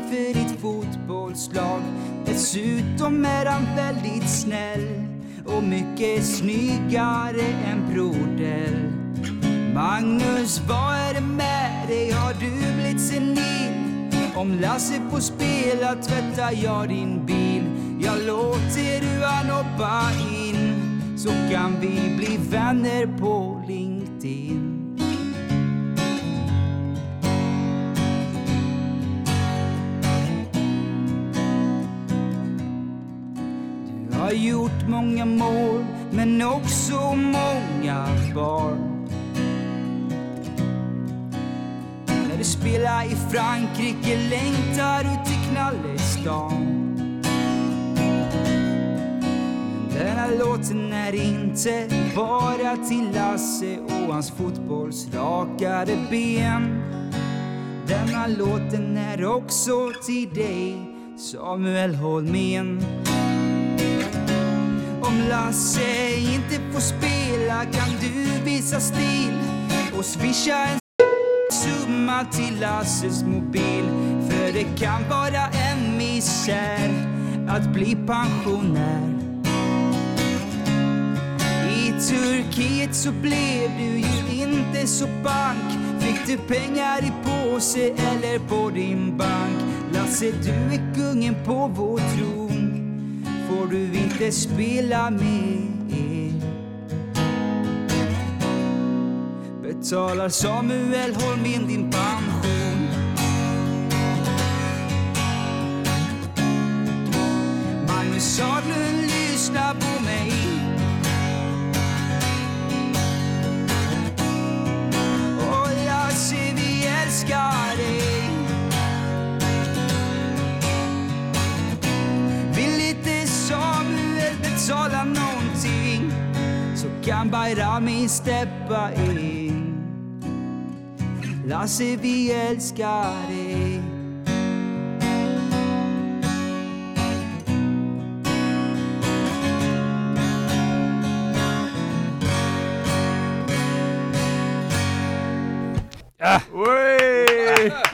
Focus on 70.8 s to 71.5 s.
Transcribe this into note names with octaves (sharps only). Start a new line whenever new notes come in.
B4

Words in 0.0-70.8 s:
för ditt fotbollslag. Dessutom är han väldigt snäll och mycket snyggare än broder. Magnus, vad är det med dig? Har du blivit senil? Om Lasse får spela tvättar jag din bil. Jag låter du han hoppa in så kan vi bli vänner på LinkedIn. Gjort många mål men också många barn. När du spelar i Frankrike längtar du till knallestan. Den här låten är inte bara till Lasse och hans fotbollsrakade ben. Denna låten är också till dig, Samuel Holmén. Om Lasse inte får spela kan du visa stil och swisha en